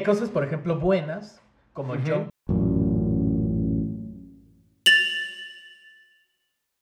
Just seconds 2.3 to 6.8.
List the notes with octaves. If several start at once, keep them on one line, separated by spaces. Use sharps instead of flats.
A1 F#2 A#2
A6 F7 F#7